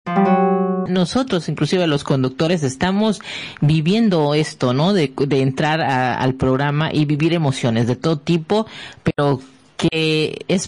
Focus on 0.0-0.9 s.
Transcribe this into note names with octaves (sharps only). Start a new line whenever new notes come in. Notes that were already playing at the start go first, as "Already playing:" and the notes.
F3
G3
F#3